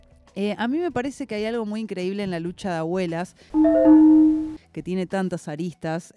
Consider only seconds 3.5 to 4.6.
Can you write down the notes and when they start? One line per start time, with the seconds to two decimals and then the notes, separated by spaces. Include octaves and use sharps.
3.54 D#4
3.64 E5
3.75 C5
3.85 D#4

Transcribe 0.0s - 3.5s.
Eh, a mí me parece que hay algo muy increíble en la lucha de abuelas,